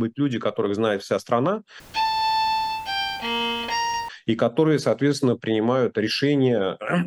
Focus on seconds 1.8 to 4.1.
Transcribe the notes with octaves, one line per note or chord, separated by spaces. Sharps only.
A5
G5
A#3
A#5